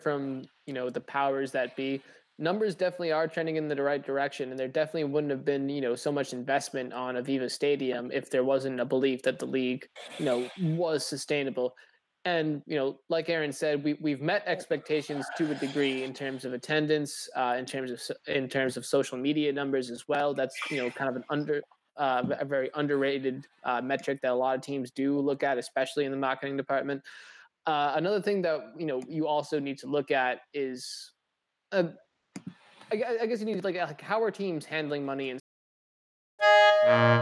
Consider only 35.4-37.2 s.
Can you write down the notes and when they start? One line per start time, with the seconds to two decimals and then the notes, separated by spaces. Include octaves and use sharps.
36.41 G#4 D#5 G#5
36.84 A#2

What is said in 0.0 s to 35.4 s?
from you know the powers that be. Numbers definitely are trending in the right direction, and there definitely wouldn't have been you know so much investment on Aveva Stadium if there wasn't a belief that the league you know was sustainable. And you know, like Aaron said, we we've met expectations to a degree in terms of attendance, uh, in terms of in terms of social media numbers as well. That's you know kind of an under uh, a very underrated uh, metric that a lot of teams do look at, especially in the marketing department. Uh, another thing that you know you also need to look at is, uh, I, I guess you need like, like how are teams handling money and